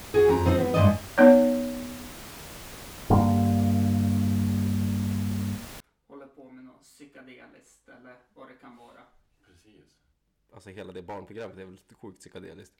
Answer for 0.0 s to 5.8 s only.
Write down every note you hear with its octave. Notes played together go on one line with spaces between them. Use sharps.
F#4 G#4
F2 A#5
F3 C4 D#4 C5
B3
G2 G#3 A3 D5 D#5
B3 D#4 C#5
G2 D3 A#3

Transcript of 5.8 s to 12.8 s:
håller på med något psykedeliskt eller vad det kan vara. Precis. Alltså hela det barnprogrammet är väl lite sjukt psykedeliskt.